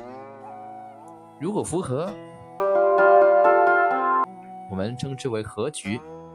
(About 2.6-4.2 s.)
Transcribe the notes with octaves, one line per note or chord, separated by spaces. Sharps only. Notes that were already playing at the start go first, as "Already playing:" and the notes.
Already playing: G3 G4
F4
G3 F4
F4
F4 A4
F4
C4